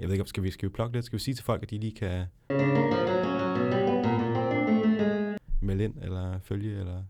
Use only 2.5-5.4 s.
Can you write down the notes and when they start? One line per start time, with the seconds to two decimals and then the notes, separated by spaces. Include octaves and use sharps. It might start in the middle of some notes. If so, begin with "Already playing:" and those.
Already playing: C#3
2.59 D4
2.75 A#3
2.91 F3
3.07 F#3
3.23 C#4
3.39 F#3
3.55 B2
3.71 G3
3.87 B3
4.03 A#2
4.19 A#2
4.35 C4
4.51 D4
4.67 A3
4.83 A3
4.99 G#3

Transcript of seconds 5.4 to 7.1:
melde ind, eller følge, eller...